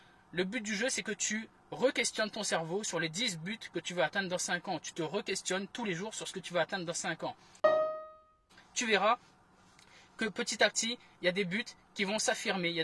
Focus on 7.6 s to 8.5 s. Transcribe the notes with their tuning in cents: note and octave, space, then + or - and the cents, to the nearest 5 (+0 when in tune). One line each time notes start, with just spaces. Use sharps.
D#5 +10